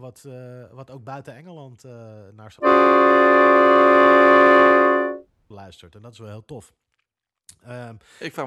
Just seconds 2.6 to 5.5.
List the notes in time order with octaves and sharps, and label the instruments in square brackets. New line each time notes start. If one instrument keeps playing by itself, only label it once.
[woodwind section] C#4 F4 F#4 G#4 C5 D5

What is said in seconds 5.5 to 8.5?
luistert. En dat is wel heel tof. Ehm, Ik vraag